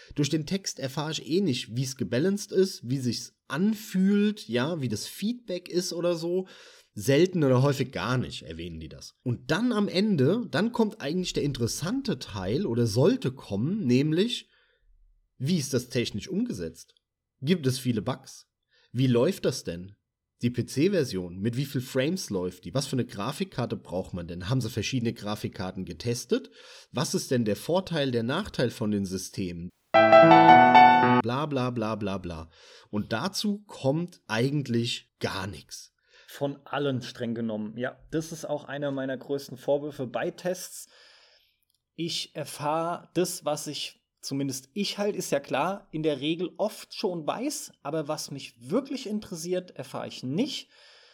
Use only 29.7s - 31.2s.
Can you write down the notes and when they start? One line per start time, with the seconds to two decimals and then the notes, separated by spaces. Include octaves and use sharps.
29.94 A2 E5 G5
30.12 E5 G5
30.22 E3
30.31 F#5 A5
30.48 B2 F#5 A5
30.75 F#5 A5
31.02 B2